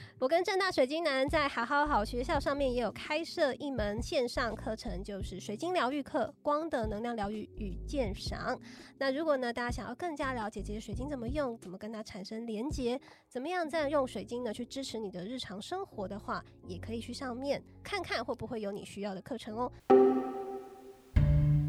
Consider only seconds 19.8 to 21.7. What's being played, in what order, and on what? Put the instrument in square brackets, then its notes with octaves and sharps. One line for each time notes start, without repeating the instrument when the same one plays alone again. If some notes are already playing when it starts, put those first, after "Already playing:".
[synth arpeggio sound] C4 G4
[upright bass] D3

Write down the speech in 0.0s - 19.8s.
我跟正大水晶男在好好好学校上面也有开设一门线上课程，就是水晶疗愈课——光的能量疗愈与鉴赏。那如果呢，大家想要更加了解这些水晶怎么用，怎么跟它产生连接，怎么样再用水晶呢去支持你的日常生活的话，也可以去上面看看会不会有你需要的课程哦。